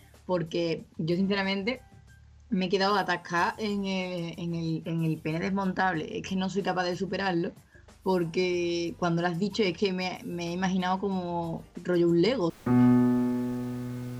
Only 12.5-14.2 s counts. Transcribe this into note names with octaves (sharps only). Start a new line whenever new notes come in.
B2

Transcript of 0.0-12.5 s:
porque yo sinceramente me he quedado atascada en el, en, el, en el pene desmontable. Es que no soy capaz de superarlo. Porque cuando lo has dicho es que me, me he imaginado como rollo un Lego,